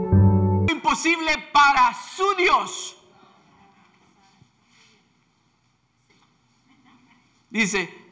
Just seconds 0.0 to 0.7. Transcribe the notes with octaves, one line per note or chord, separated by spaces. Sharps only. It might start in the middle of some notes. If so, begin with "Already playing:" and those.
Already playing: F#3 A4
G2